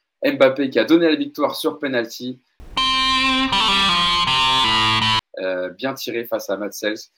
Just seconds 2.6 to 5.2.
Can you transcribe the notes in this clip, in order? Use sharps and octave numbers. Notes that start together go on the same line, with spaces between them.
C4
G3
A3
G3
F3
C3
A2
A2